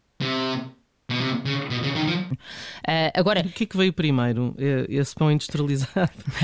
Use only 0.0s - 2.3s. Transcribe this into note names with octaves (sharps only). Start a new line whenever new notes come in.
C3
B2
C3
C#3
B2
C#3
D#3
F3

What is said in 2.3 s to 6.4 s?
Uh, agora... O que é que veio primeiro? Esse pão industrializado?